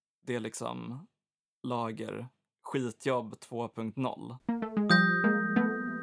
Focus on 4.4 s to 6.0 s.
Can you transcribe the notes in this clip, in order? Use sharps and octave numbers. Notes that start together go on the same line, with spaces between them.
A#3
A3
G#3
F3 G3 D#6 G6 A#6
G#3 A#3
A3 B3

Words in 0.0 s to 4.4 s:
Det är liksom lager skitjobb 2.0.